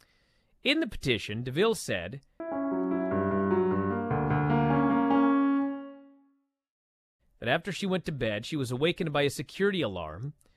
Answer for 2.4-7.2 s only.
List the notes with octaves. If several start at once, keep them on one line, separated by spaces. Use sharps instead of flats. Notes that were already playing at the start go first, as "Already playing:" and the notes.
Already playing: E4
C#4
F#3
E4
G2
G2
F#3
G2
A#3
D2
D2
A#3
C#4
A#3
C#4